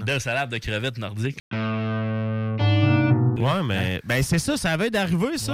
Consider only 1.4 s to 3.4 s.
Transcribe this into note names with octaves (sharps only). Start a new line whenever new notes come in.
A2
G#2 D4
C3 A#3
B2